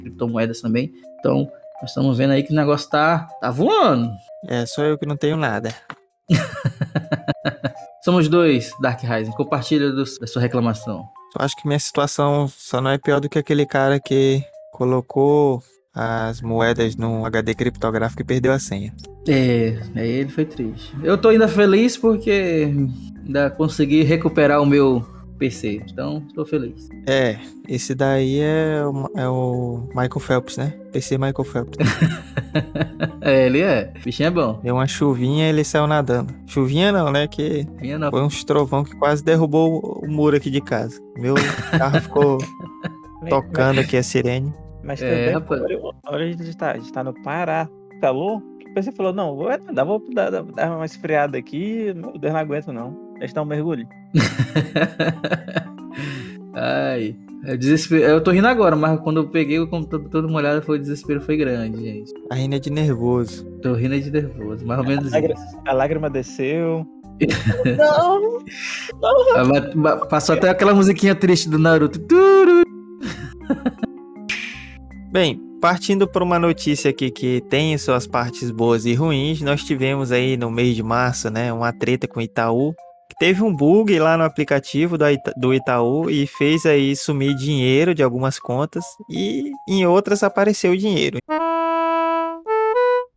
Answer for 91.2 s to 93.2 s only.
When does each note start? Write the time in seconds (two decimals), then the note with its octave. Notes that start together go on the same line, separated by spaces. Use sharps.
91.30 D#4
91.39 E4
92.48 A4
92.75 B4